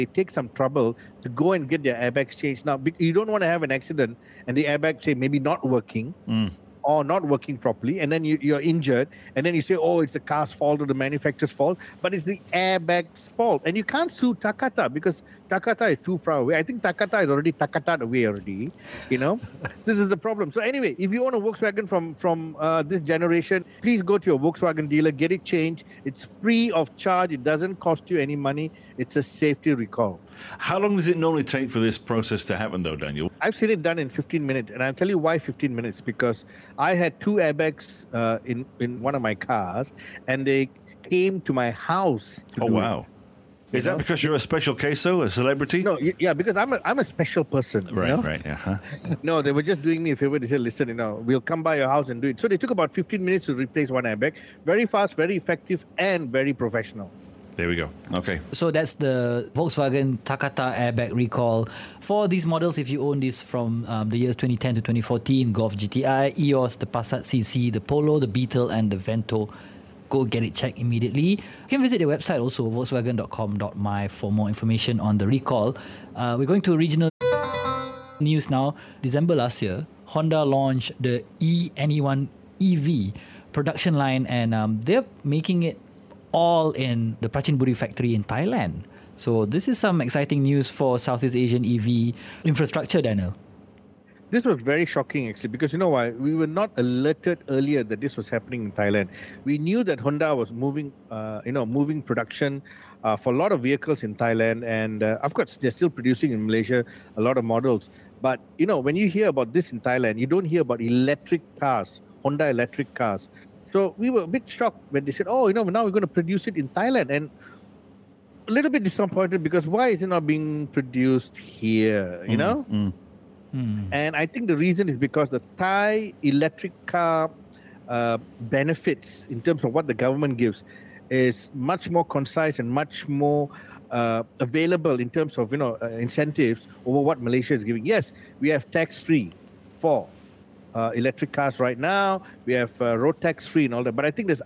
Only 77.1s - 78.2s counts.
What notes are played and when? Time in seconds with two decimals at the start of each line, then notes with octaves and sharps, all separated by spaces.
77.21 B4
77.32 D4
77.43 C4
77.54 B4
77.64 C4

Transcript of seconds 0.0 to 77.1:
they take some trouble to go and get their airbags changed. Now, you don't want to have an accident and the airbag say maybe not working. Mm or not working properly, and then you, you're injured, and then you say, oh, it's the car's fault or the manufacturer's fault, but it's the airbag's fault. And you can't sue Takata because Takata is too far away. I think Takata is already Takata away already. You know, this is the problem. So anyway, if you own a Volkswagen from from uh, this generation, please go to your Volkswagen dealer, get it changed. It's free of charge. It doesn't cost you any money. It's a safety recall. How long does it normally take for this process to happen, though, Daniel? I've seen it done in 15 minutes, and I'll tell you why 15 minutes. Because I had two airbags uh, in in one of my cars, and they came to my house. To oh wow! It. Is that because you're a special case, though, a celebrity? No, yeah, because I'm a I'm a special person. Right, you know? right, yeah. Huh? no, they were just doing me a favor. They said, "Listen, you know, we'll come by your house and do it." So they took about 15 minutes to replace one airbag. Very fast, very effective, and very professional. There we go. Okay. So that's the Volkswagen Takata airbag recall. For these models, if you own this from um, the years 2010 to 2014, Golf GTI, EOS, the Passat CC, the Polo, the Beetle, and the Vento, go get it checked immediately. You can visit their website also, volkswagen.com.my, for more information on the recall. Uh, we're going to regional